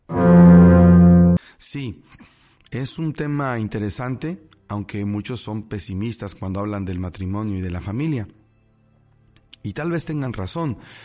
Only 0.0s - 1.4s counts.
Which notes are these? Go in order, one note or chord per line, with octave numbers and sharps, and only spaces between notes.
F2 B2 F3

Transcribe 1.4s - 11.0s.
Sí, es un tema interesante aunque muchos son pesimistas cuando hablan del matrimonio y de la familia. Y tal vez tengan razón,